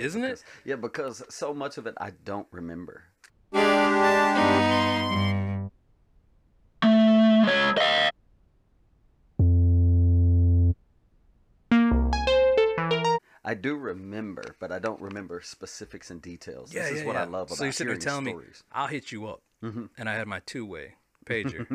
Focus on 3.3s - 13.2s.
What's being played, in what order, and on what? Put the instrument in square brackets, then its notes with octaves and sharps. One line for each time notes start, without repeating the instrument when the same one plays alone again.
[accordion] G#3 D4 G4 [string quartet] G#4 D5 F5
[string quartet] A5
G2 B3 D#4
[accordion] C6
[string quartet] G2
[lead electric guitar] A3
G#3 C#5
D#5 F5
[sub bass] F2
[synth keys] A#3
C2
G#5
C5
A4
E3
A#4
A#5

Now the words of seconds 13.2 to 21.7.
I do remember, but I don't remember specifics and details. this is what I love about so sitting there telling stories. me, I'll hit you up. Mm-hmm. And I had my two way. pager.